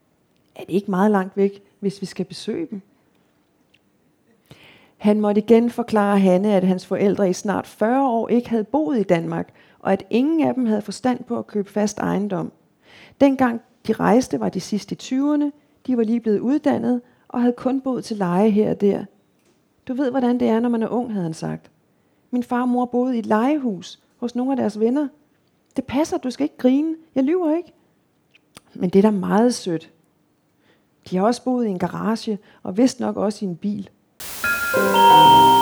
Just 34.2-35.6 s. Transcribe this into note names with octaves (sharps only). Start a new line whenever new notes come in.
F6 G#6 D#7
G3 B4 C5
A#5 G7
D#3 F#5 B5
C2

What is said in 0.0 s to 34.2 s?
Er det ikke meget langt væk, hvis vi skal besøge dem? Han måtte igen forklare Hanne, at hans forældre i snart 40 år ikke havde boet i Danmark, og at ingen af dem havde forstand på at købe fast ejendom. Dengang de rejste, var de sidste i 20'erne, de var lige blevet uddannet og havde kun boet til leje her og der. Du ved, hvordan det er, når man er ung, havde han sagt. Min far og mor boede i et legehus hos nogle af deres venner. Det passer, du skal ikke grine. Jeg lyver ikke. Men det er da meget sødt. De har også boet i en garage, og vist nok også i en bil.